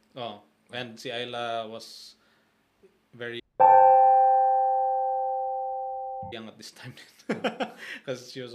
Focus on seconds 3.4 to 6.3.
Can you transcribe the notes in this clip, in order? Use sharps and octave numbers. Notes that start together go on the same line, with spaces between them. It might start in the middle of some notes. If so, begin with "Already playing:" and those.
C5 G5 A5